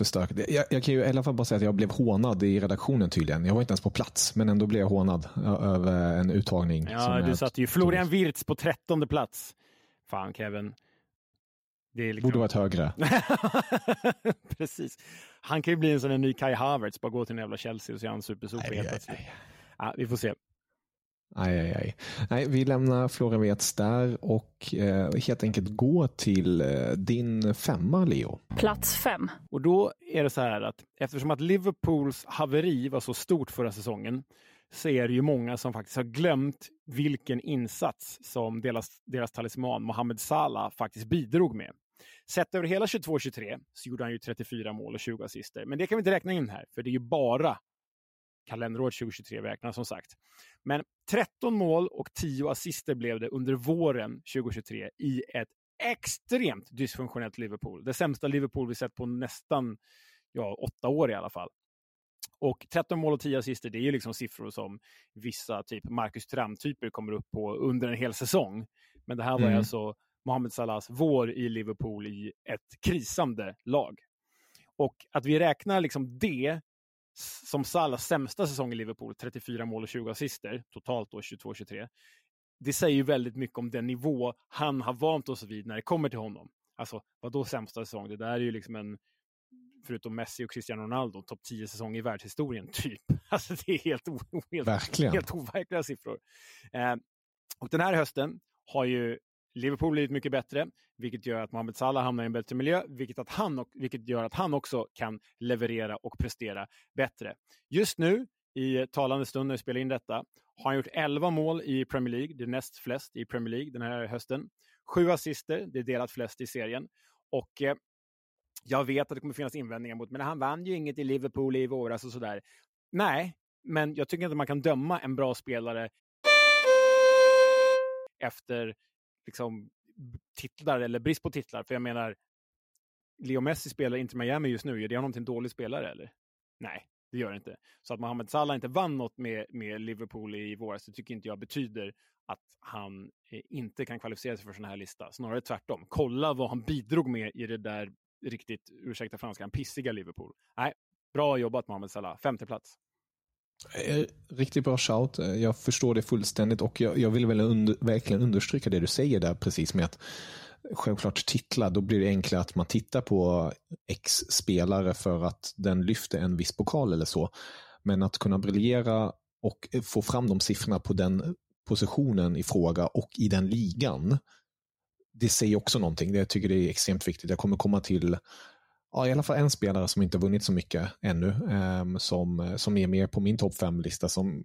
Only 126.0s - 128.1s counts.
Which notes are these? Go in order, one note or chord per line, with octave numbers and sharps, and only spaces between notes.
D5
C5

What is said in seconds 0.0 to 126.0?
för stökigt. Jag, jag, kan ju i alla fall bara säga att jag blev hånad i redaktionen tydligen. Jag var inte ens på plats, men ändå blev jag hånad över en uttagning. Ja, du satte ju Florian Wirtz på trettonde plats. Fan, Kevin. Det liksom... Borde varit högre. Precis. Han kan ju bli en sån en ny Kai Havertz, bara gå till en jävla Chelsea och så är han supersopig helt plötsligt. Ja, vi får se. Aj, aj, aj. Nej, vi lämnar Flora Vets där och eh, helt enkelt går till eh, din femma, Leo. Plats fem. Och då är det så här att eftersom att Liverpools haveri var så stort förra säsongen så är det ju många som faktiskt har glömt vilken insats som deras, deras talisman Mohamed Salah faktiskt bidrog med. Sett över hela 22-23 så gjorde han ju 34 mål och 20 assister. Men det kan vi inte räkna in här, för det är ju bara kalenderåret 2023 räknas som sagt. Men 13 mål och 10 assister blev det under våren 2023 i ett extremt dysfunktionellt Liverpool. Det sämsta Liverpool vi sett på nästan ja, åtta år i alla fall. Och 13 mål och 10 assister, det är ju liksom siffror som vissa typ Marcus Thuram-typer kommer upp på under en hel säsong. Men det här var mm. alltså Mohamed Salahs vår i Liverpool i ett krisande lag. Och att vi räknar liksom det som Salahs sämsta säsong i Liverpool, 34 mål och 20 assister, totalt då 22-23. Det säger ju väldigt mycket om den nivå han har vant oss vid när det kommer till honom. Alltså, vad då sämsta säsong? Det där är ju liksom en, förutom Messi och Cristiano Ronaldo, topp 10 säsong i världshistorien, typ. Alltså det är helt, helt, helt overkliga siffror. Eh, och den här hösten har ju Liverpool blivit mycket bättre, vilket gör att Mohamed Salah hamnar i en bättre miljö, vilket, att han, vilket gör att han också kan leverera och prestera bättre. Just nu, i talande stund när vi spelar in detta, har han gjort 11 mål i Premier League, det är näst flest i Premier League den här hösten. Sju assister, det är delat flest i serien. Och eh, jag vet att det kommer finnas invändningar mot, men han vann ju inget i Liverpool i våras och sådär. Nej, men jag tycker inte man kan döma en bra spelare